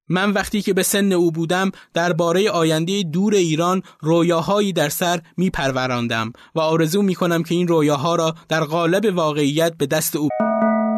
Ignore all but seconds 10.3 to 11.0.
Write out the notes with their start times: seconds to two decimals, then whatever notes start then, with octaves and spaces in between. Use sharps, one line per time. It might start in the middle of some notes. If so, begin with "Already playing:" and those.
Already playing: D#5 F#5
10.40 A3
10.62 A3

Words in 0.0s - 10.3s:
من وقتی که به سن او بودم درباره آینده دور ایران رویاهایی در سر می پروراندم و آرزو می کنم که این رویاها را در قالب واقعیت به دست او